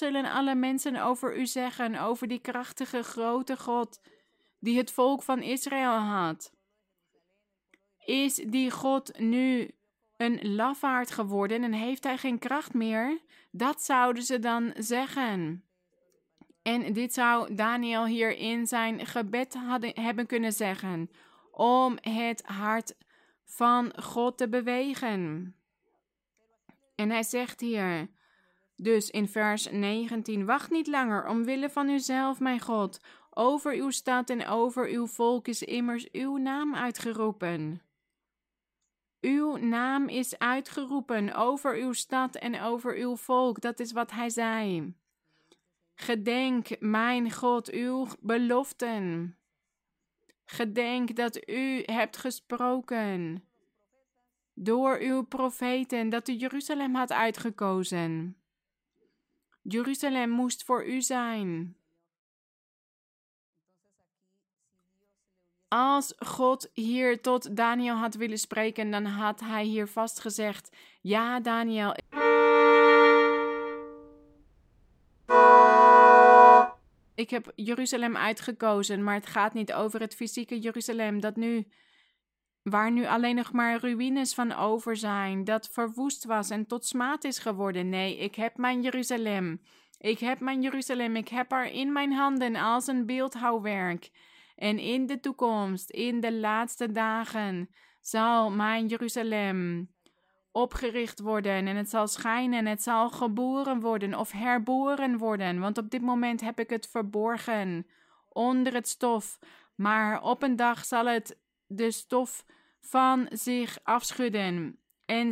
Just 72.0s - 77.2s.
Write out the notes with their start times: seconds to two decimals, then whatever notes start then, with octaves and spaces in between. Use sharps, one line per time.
72.14 D4 A#4
75.30 A3 B3 F#4 B4